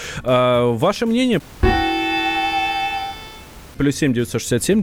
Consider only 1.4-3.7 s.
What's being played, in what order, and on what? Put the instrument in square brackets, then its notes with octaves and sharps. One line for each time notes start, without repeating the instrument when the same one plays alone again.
[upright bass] E4 [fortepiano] F#4 [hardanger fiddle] A4 [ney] G5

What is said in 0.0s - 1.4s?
Э, ваше мнение